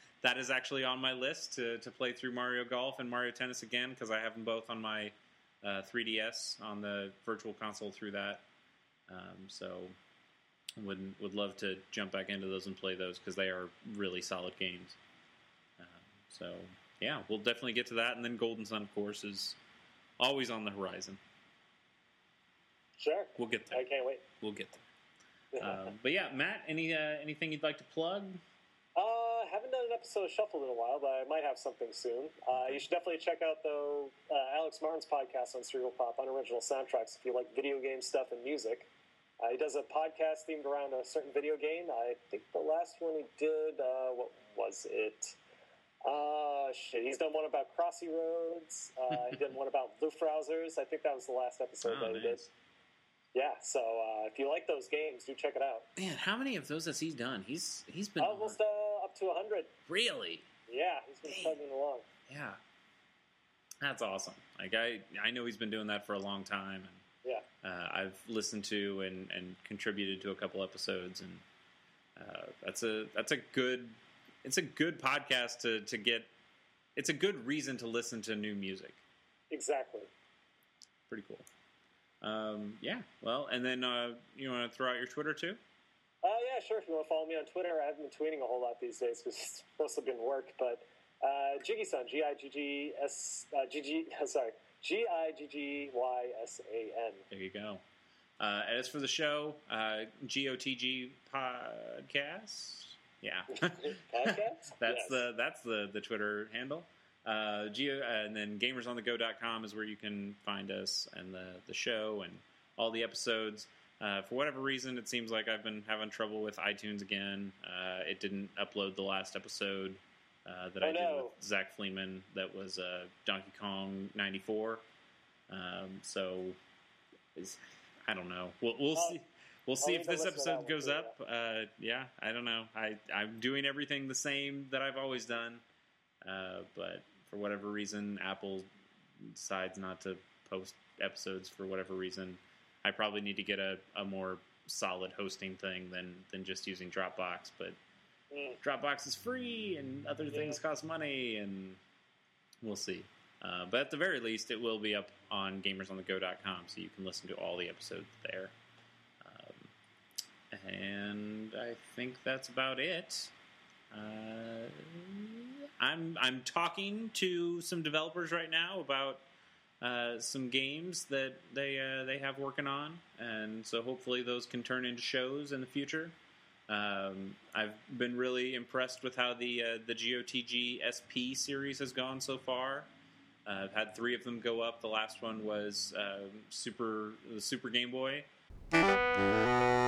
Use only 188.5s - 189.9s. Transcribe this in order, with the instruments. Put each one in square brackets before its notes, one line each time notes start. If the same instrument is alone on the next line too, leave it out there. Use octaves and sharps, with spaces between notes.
[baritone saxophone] E3 [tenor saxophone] D4
[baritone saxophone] G3
[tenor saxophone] B3
[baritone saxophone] G2
A2
B2
[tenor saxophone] B3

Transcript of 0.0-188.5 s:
that is actually on my list to to play through Mario Golf and Mario Tennis again because I have them both on my uh, 3DS on the Virtual Console through that. Um, so would would love to jump back into those and play those because they are really solid games. Um, so yeah, we'll definitely get to that, and then Golden Sun, of course, is always on the horizon. Sure. We'll get there. I can't wait. We'll get there. Um, but yeah, Matt, any uh, anything you'd like to plug? Uh, haven't done an episode of Shuffle in a while, but I might have something soon. Uh, you should definitely check out though uh, Alex Martin's podcast on Serial Pop on original soundtracks if you like video game stuff and music. Uh, he does a podcast themed around a certain video game. I think the last one he did, uh, what was it? Uh, shit, he's done one about Crossy Roads. Uh, he did one about Luftrausers. I think that was the last episode Oh, that he did. Yeah, so uh, if you like those games, do check it out. Man, how many of those has he done? He's he's been Almost uh, up to 100. really, Yeah, he's been chugging along. yeah. That's awesome. Like I, I know he's been doing that for a long time, and. Uh, I've listened to and, and contributed to a couple episodes, and uh, that's a that's a good it's a good podcast to to get. It's a good reason to listen to new music. Exactly. Pretty cool. Um, yeah. Well, and then uh, you want to throw out your Twitter too? Uh, yeah, sure. If you want to follow me on Twitter, I haven't been tweeting a whole lot these days because it's mostly been work. But uh, Jiggy-san, G I G G S uh, G G. Sorry, G I G G Y S A N. There you go. Uh, as for the show, uh, GOTG podcast. Yeah, Podcast. that's Yes. the that's the the Twitter handle. Uh, Geo, and then gamersonthego.com is where you can find us and the the show and all the episodes. Uh, for whatever reason, it seems like I've been having trouble with iTunes again. Uh, it didn't upload the last episode uh, that Oh, I did no. with Zach Fleeman. That was uh, Donkey Kong '94. Um, so is I don't know. We'll we'll see. We'll see if this a listen to that episode goes too, up. Uh, yeah, I don't know. I I'm doing everything the same that I've always done, uh, but for whatever reason, Apple decides not to post episodes for whatever reason. I probably need to get a, a more solid hosting thing than than just using Dropbox. But Mm. Dropbox is free, and other things cost money, and we'll see. Uh, but at the very least, it will be up on gamersonthego.com, so you can listen to all the episodes there. Um, and I think that's about it. Uh, I'm I'm talking to some developers right now about uh, some games that they uh, they have working on, and so hopefully those can turn into shows in the future. Um, I've been really impressed with how the uh, the GOTG SP series has gone so far. Uh, I've had three of them go up. The last one was um Super the Super Game Boy.